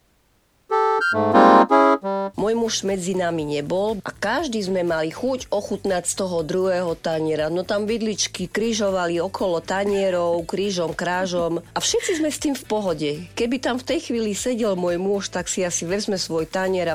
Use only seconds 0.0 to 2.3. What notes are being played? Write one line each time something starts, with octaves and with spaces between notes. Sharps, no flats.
G4 A4
F6 G6
G#2 A3
G3 G#3 A#3 C4 D#4 F4
C#4 E4 G#4
G3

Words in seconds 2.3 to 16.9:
Môj muž medzi nami nebol a každý sme mali chuť ochutnať z toho druhého taniera. No tam vidličky križovali okolo tanierov, krížom, krážom a všetci sme s tým v pohode. Keby tam v tej chvíli sedel môj muž, tak si asi vezme svoj tanier a